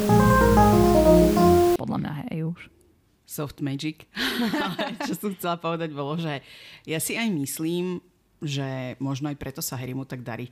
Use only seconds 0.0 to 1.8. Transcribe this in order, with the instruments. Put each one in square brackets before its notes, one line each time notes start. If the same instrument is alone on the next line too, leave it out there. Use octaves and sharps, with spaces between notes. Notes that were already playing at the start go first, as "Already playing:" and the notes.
Already playing: [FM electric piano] G#3
A#1 G#4
C5
A#1
C5
G#2 A#4
G#3 G#4
A#1 F4
F4
A#1
D#4
F3 D#4
G#3
F2 F4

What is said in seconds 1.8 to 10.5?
podľa mňa hej už. Soft magic. Ale čo som chcela povedať bolo, že ja si aj myslím, že možno aj preto sa Harrymu tak darí